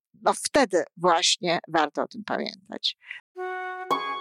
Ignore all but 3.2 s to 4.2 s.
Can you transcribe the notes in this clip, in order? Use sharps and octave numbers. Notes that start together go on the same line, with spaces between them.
F#4
G#4 C#6